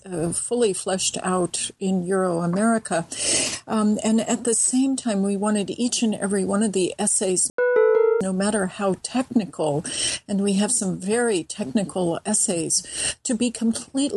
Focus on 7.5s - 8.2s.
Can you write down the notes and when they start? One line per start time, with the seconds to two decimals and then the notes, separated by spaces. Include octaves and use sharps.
7.58 B4
7.76 A4
7.95 A#4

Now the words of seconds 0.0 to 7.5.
uh, fully fleshed out in Euro America. Um, and at the same time, we wanted each and every one of the essays,